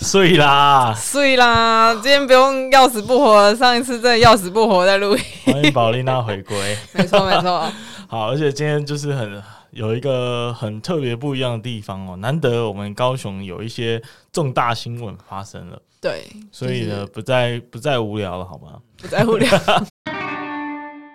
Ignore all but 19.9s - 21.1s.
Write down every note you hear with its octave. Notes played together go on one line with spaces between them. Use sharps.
D#4
G4
F#4
D4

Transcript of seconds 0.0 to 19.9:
睡啦，睡啦！今天不用要死不活，上一次真的要死不活在录音。欢迎宝丽娜回归。没错，没错。好，而且今天就是很有一个很特别不一样的地方哦，难得我们高雄有一些重大新闻发生了。对，所以呢，不再不再无聊了，好吗？不再无聊。